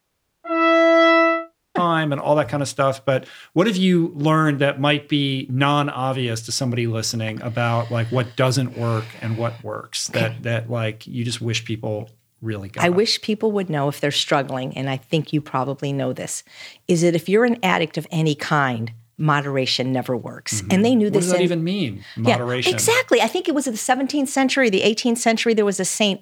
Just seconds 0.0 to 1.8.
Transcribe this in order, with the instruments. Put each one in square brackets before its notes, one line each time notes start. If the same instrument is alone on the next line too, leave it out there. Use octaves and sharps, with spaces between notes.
[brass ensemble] E4 E5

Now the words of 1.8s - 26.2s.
time and all that kind of stuff. But what have you learned that might be non-obvious to somebody listening about like what doesn't work and what works that that like you just wish people really got? I wish people would know if they're struggling, and I think you probably know this, is that if you're an addict of any kind, moderation never works. Mm-hmm. And they knew this. What does that in, even mean? Moderation. Yeah, exactly. I think it was in the 17th century, the 18th century, there was a saint